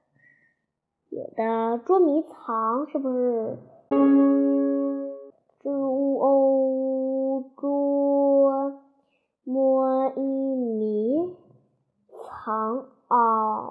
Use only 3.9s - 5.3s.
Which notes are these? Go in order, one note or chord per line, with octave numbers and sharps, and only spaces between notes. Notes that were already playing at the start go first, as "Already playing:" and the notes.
C#4 G#4 C#5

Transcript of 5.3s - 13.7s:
捉哦捉摸一迷藏